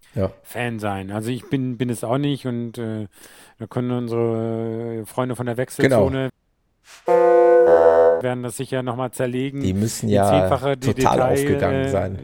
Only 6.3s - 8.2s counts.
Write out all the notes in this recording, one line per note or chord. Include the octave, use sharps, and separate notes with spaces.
F3 B4
E2